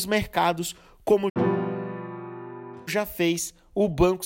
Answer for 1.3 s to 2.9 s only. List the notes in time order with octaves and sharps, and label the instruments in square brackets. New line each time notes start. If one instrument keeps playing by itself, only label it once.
[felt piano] B2 F3 G3 B3 F4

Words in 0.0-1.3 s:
mercados, como